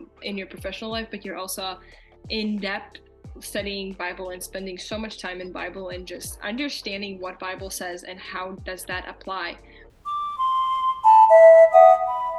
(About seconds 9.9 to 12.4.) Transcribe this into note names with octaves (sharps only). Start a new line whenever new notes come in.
D6
C6
A5 B5
E5
E5 F#5 D#6
B5